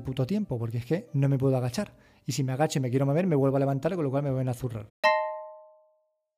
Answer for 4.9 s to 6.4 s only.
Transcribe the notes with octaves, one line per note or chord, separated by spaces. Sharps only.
D#5 A5 C6 A#6 C7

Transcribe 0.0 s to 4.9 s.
puto tiempo, porque es que no me puedo agachar. Y si me agacho y me quiero mover, me vuelvo a levantar, con lo cual me voy a zurrar.